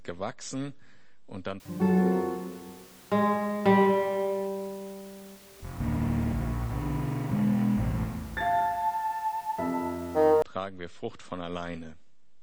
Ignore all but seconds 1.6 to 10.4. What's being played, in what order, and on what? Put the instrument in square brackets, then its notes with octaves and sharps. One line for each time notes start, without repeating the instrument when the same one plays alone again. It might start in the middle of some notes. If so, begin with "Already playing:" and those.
[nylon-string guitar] D3 F3
[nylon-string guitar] F#3 F4 A4 [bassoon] F#4
[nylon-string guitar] C4 F4 A#4
[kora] G#3
G3
[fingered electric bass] F1
D1 D3 A#3
A#1
B2 D3
B2 G#3
A1 E2 A2
[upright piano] F5 A6 [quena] A5
[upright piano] F2 E5
[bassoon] D#3 [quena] D#5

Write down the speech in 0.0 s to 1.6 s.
gewachsen und dann